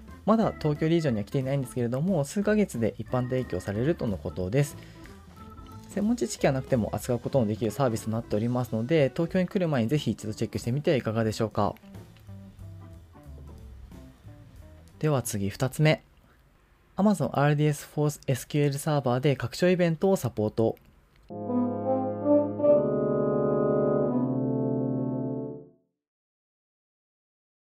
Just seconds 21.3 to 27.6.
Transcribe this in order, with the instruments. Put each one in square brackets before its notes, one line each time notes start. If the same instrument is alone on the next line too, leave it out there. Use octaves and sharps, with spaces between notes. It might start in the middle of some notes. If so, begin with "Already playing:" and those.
Already playing: [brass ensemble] G#2 F3
B3
C4
D4
D2 C3 G#3 B3 D4
D2 C3 F3 A3 B3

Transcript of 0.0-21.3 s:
まだ東京リージョンには来ていないんですけれども数ヶ月で一般提供されるとのことです。専門知識はなくても扱うことのできるサービスとなっておりますので東京に来る前にぜひ一度チェックしてみてはいかがでしょうか。では次2つ目。Amazon RDS for SQL サーバーで拡張イベントをサポート。